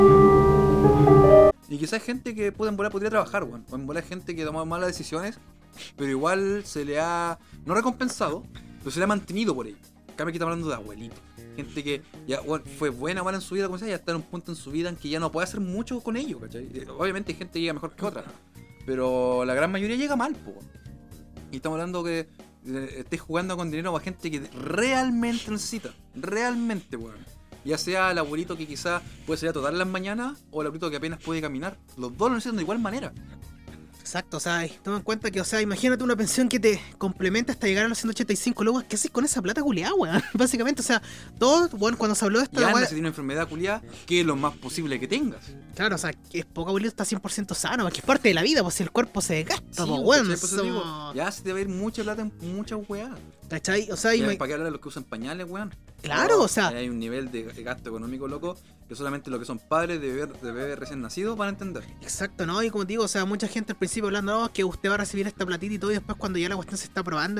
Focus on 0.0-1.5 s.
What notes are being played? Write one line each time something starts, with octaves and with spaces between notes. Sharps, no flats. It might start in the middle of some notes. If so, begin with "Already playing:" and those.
Already playing: G#3 G4
D2
D2
D2
G#3
D3
D2 G#4
D2
G4
D2
D5
D#5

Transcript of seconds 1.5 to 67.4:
Y quizás hay gente que puede en volar podría trabajar, weón. O en volar gente que toma malas decisiones, pero igual se le ha, no recompensado, pero se le ha mantenido por ello. Acá me estamos hablando de abuelitos. Gente que ya fue buena mala en su vida, como sea, ya está en un punto en su vida en que ya no puede hacer mucho con ello, ¿cachai? Eh, Obviamente hay gente que llega mejor que otra, pero la gran mayoría llega mal, po. Y estamos hablando que eh, estés jugando con dinero a gente que realmente necesita. Realmente, weón. Ya sea el abuelito que quizás puede salir a todas las mañanas o el abuelito que apenas puede caminar. Los dos lo necesitan de igual manera. Exacto, o sea, toma en cuenta que, o sea, imagínate una pensión que te complementa hasta llegar a los 185 luego, ¿qué haces con esa plata culiada, weón? Básicamente, o sea, todo, bueno, cuando se habló de esta anda, weá- si tiene una enfermedad culiada, que es lo más posible que tengas. claro, o sea, que es poco abuelito está 100% sano, porque es parte de la vida, pues si el cuerpo se desgasta, Sí, pues, ¿cachai? weón, somos- ya se te va a ir mucha plata en muchas weas. ¿cachai? O sea, Y ¿Para qué hablar de los que usan pañales, weón? Claro, o sea- Hay un nivel de gasto económico, loco, que solamente los que son padres de bebé, de bebé recién nacido van a entender. Exacto, ¿no? Y como te digo, o sea, mucha gente al principio hablando, no, que usted va a recibir esta platita y todo, y después cuando ya la cuestión se está probando,